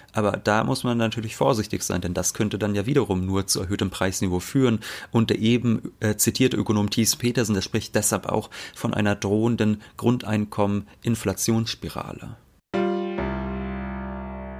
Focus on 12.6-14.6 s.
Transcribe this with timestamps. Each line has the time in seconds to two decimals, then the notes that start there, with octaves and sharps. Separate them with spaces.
12.74 G3 F4
13.18 C2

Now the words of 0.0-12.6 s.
Aber da muss man natürlich vorsichtig sein, denn das könnte dann ja wiederum nur zu erhöhtem Preisniveau führen. Und der eben äh, zitierte Ökonom Thies Petersen, der spricht deshalb auch von einer drohenden Grundeinkommen-Inflationsspirale.